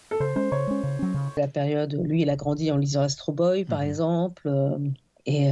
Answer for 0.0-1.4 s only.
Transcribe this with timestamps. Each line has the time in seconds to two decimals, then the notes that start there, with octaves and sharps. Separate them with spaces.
0.11 A4
0.20 C#3 C5
0.36 G#3 C#4 C5
0.52 C#3 C#5
0.67 G#3 C#4
0.83 C#3
0.99 F#3 C#4
1.14 C#3